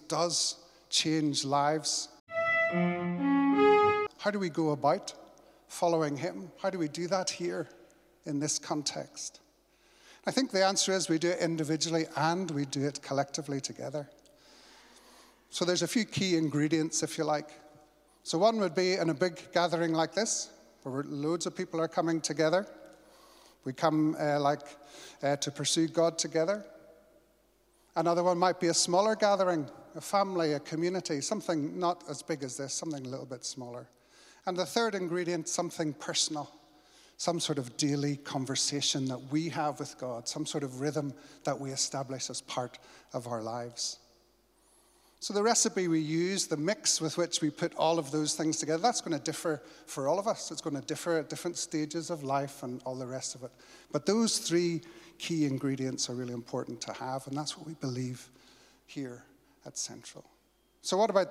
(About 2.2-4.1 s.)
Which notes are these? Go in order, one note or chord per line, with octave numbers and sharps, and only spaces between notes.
E5
F3
C#4
G#4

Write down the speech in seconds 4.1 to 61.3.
how do we go about following him? How do we do that here in this context? I think the answer is we do it individually and we do it collectively together. So, there's a few key ingredients, if you like. So, one would be in a big gathering like this, where loads of people are coming together. We come uh, like uh, to pursue God together. Another one might be a smaller gathering, a family, a community, something not as big as this, something a little bit smaller. And the third ingredient, something personal, some sort of daily conversation that we have with God, some sort of rhythm that we establish as part of our lives. So, the recipe we use, the mix with which we put all of those things together, that's going to differ for all of us. It's going to differ at different stages of life and all the rest of it. But those three key ingredients are really important to have, and that's what we believe here at Central. So, what about